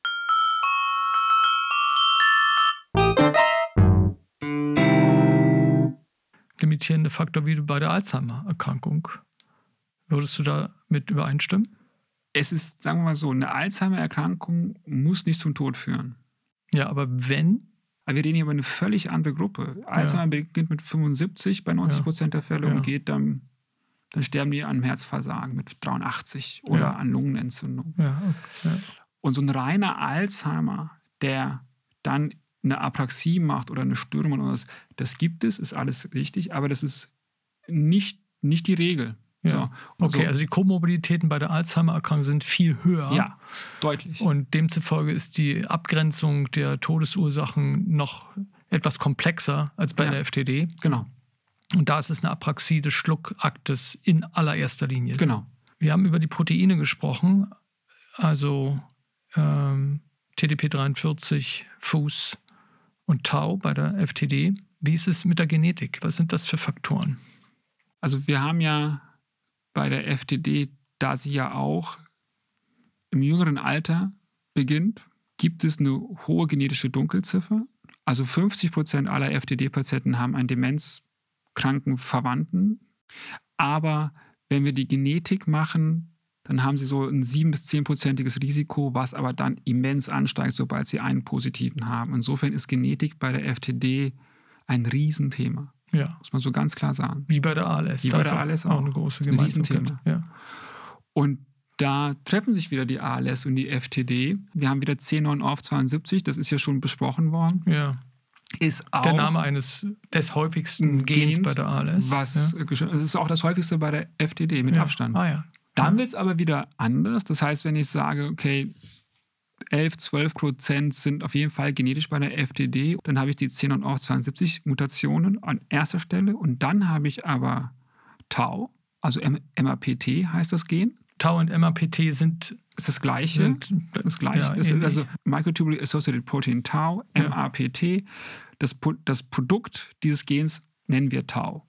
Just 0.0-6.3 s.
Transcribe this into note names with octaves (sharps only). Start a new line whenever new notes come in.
F6
E6
C#6
E6
E6
F6
D6
G7
A6
E6
A1 G4 D#6
D3 C4 D4 A4 C5
D#5 E5 A#5 C6
G#1 F#2
D3
C3 D#3 G3 C4 E4